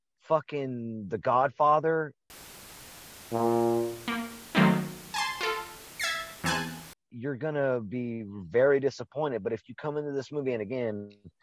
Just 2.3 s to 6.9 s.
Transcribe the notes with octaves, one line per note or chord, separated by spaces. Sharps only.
A#2
A#3
D#3 F#3 A3 A#3 C4 D#4
G#5 A5 C6
F4 A4
E5 G#6 A6 C7
E2 C4 G#5 A5 F#6